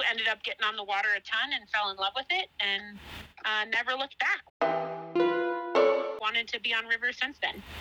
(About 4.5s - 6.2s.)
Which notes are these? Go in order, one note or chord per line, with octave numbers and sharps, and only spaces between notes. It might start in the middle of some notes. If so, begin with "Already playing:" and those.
E3 G4
F4 B4
A4 C#5 D5